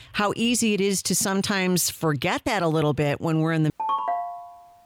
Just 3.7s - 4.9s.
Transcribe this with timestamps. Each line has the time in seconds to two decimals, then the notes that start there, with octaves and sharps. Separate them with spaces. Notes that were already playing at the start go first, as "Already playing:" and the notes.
3.80 A5
3.89 C#6
3.98 B5
4.08 F5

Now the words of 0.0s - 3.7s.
how easy it is to sometimes forget that a little bit when we're in the